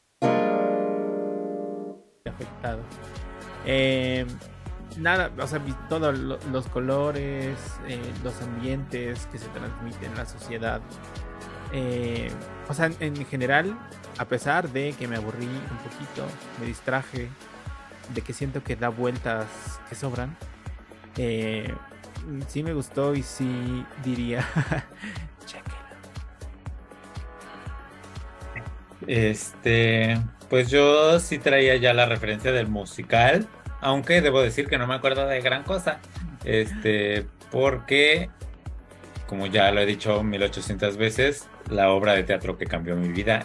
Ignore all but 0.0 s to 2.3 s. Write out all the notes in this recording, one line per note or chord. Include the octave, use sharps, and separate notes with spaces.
F3 G3 G#3 A#3 D4 F4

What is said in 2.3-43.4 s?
afectados. Eh, nada, o sea, todos lo- los colores, eh, los ambientes que se transmiten en la sociedad. Eh, o sea, en, en general, a pesar de que me aburrí un poquito, me distraje, de que siento que da vueltas que sobran, eh, sí me gustó y sí diría. Este, pues yo sí traía ya la referencia del musical, aunque debo decir que no me acuerdo de gran cosa. Este, porque, como ya lo he dicho 1800 veces, la obra de teatro que cambió mi vida